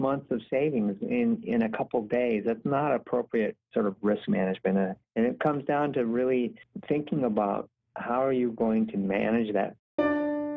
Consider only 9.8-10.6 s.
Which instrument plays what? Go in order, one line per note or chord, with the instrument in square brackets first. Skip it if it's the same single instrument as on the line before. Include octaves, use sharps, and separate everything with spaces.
[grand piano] D4 D5